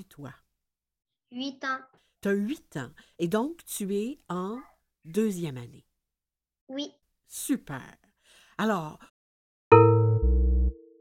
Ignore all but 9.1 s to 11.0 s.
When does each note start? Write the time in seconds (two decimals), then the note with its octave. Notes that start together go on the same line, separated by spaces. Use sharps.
9.72 A2 E4 A4 A#4
10.22 B1